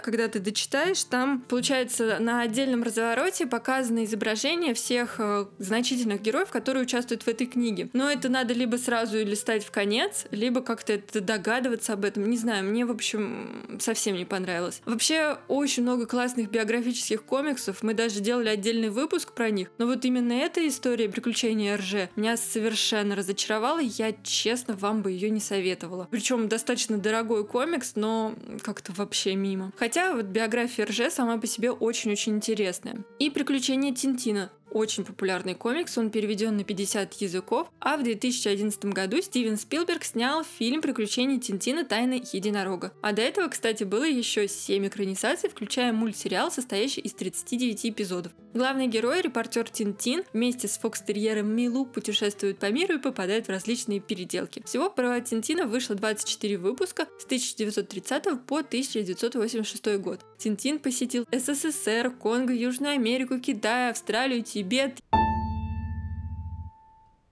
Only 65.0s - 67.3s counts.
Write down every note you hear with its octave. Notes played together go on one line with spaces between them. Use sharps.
F#1 D#2 A3 A5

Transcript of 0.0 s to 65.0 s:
когда ты дочитаешь, там, получается, на отдельном развороте показано изображение всех э, значительных героев, которые участвуют в этой книге. Но это надо либо сразу листать в конец, либо как-то это догадываться об этом. Не знаю, мне, в общем, совсем не понравилось. Вообще, очень много классных биографических комиксов. Мы даже делали отдельный выпуск про них. Но вот именно эта история приключения РЖ меня совершенно разочаровала. Я, честно, вам бы ее не советовала. Причем достаточно дорогой комикс, но как-то вообще мимо. Хотя вот биография РЖ сама по себе очень-очень интересная. И приключения Тинтина очень популярный комикс, он переведен на 50 языков, а в 2011 году Стивен Спилберг снял фильм «Приключения Тинтина. Тайны единорога». А до этого, кстати, было еще 7 экранизаций, включая мультсериал, состоящий из 39 эпизодов. Главный герой, репортер Тинтин, вместе с фокстерьером Милу путешествует по миру и попадает в различные переделки. Всего про Тинтина вышло 24 выпуска с 1930 по 1986 год. Тинтин посетил СССР, Конго, Южную Америку, Китай, Австралию, Тибет,